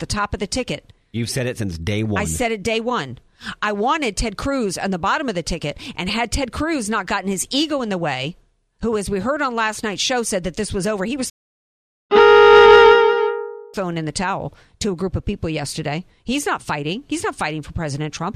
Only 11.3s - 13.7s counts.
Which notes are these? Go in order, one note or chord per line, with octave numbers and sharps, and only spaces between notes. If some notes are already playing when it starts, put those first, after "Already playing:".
G#4 A#4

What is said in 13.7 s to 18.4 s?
throwing in the towel to a group of people yesterday. He's not fighting. He's not fighting for President Trump.